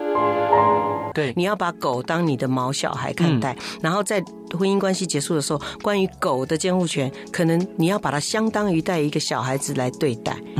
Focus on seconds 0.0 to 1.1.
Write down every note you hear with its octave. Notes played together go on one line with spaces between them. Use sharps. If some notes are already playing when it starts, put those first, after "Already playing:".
Already playing: D4 F4 G#4
C6
A#5
C6